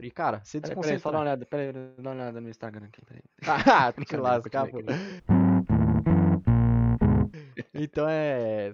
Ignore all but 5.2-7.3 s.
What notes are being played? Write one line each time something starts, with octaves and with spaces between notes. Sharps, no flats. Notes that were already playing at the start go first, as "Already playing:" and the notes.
G#2 F#3 B3 C4
D#2 A2
F#2 E3
A#1 A#2
D2 G#2 B2 G#3